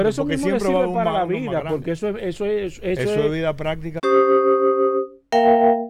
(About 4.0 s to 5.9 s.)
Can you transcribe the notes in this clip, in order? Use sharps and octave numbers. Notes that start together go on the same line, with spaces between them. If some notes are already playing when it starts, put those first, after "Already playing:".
C#4 G4 C5 D#6
A#3 A#4 E5 F5 G5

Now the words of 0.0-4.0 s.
Pero eso porque mismo siempre va a para la vida, porque eso es, eso es, eso, Eso es, es vida práctica.